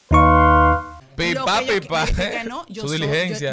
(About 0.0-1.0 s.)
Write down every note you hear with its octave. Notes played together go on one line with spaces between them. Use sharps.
D#2 D#4 B4 F5 C6 C#6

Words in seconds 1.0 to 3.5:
Yo- pipá. que no, yo Su soy- diligencia.